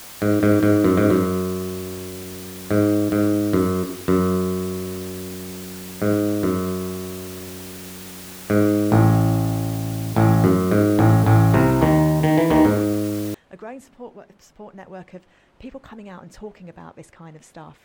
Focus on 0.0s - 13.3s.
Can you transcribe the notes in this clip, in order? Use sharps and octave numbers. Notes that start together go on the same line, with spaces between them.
G#2
G#2
G#2
F#2
G#2
F#2
G#2
G#2
F#2
F#2
G#2
F#2
G#2
A1 A2
A1 A2
F#2
G#2
A1 A2
A1 A2
C2 C3
D#2 D#3
D#3
E3
D#2 D#3
G#2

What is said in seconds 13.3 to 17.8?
a growing support support network of people coming out and talking about this kind of stuff.